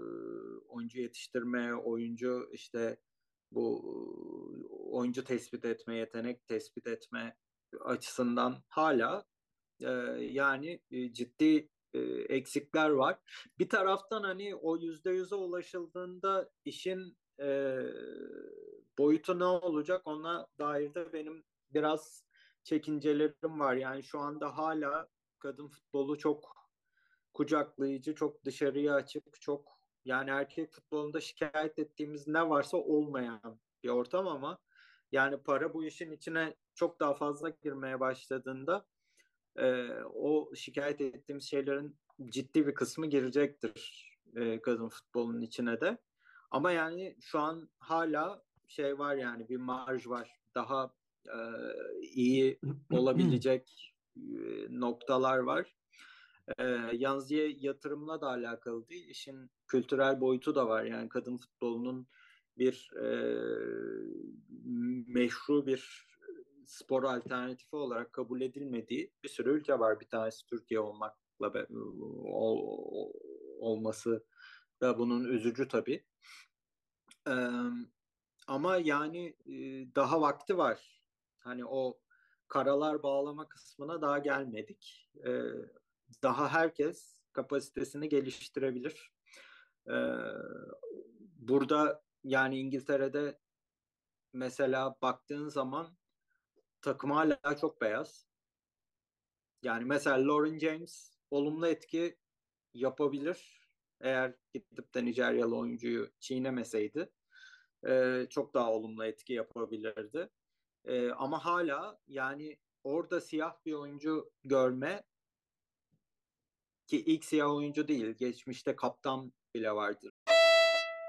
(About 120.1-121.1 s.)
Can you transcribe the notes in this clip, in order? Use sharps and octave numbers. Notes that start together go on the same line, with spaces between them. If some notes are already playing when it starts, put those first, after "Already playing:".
E5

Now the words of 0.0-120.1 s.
oyuncu yetiştirme, oyuncu işte bu oyuncu tespit etme, yetenek tespit etme açısından hala e, yani e, ciddi e, eksikler var. Bir taraftan hani o yüzde yüze ulaşıldığında işin e, boyutu ne olacak ona dair de benim biraz çekincelerim var. Yani şu anda hala kadın futbolu çok kucaklayıcı, çok dışarıya açık, çok yani erkek futbolunda şikayet ettiğimiz ne varsa olmayan bir ortam ama yani para bu işin içine çok daha fazla girmeye başladığında e, o şikayet ettiğimiz şeylerin ciddi bir kısmı girecektir e, kadın futbolunun içine de. Ama yani şu an hala şey var yani bir marj var. Daha e, iyi olabilecek e, noktalar var. E, yalnızca yatırımla da alakalı değil, işin kültürel boyutu da var. Yani kadın futbolunun bir e, meşru bir spor alternatifi olarak kabul edilmediği bir sürü ülke var. Bir tanesi Türkiye olmakla be, ol, olması da bunun üzücü tabii. Ee, ama yani e, daha vakti var. Hani o karalar bağlama kısmına daha gelmedik. Ee, daha herkes kapasitesini geliştirebilir. Ee, burada yani İngiltere'de mesela baktığın zaman takım hala çok beyaz. Yani mesela Lauren James olumlu etki yapabilir. Eğer gidip de Nijeryalı oyuncuyu çiğnemeseydi e, çok daha olumlu etki yapabilirdi. E, ama hala yani orada siyah bir oyuncu görme ki ilk siyah oyuncu değil. Geçmişte kaptan bile vardı.